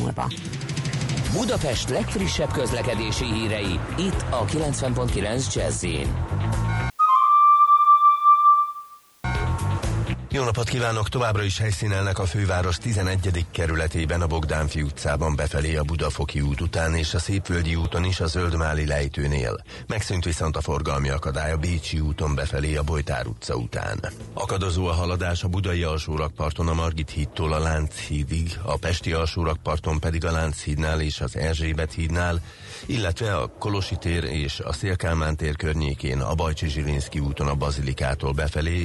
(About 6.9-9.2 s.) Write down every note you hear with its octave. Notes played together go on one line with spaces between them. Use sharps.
D#6
C6
D6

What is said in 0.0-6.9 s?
múlva. Budapest legfrissebb közlekedési hírei, itt a 90.9 jazz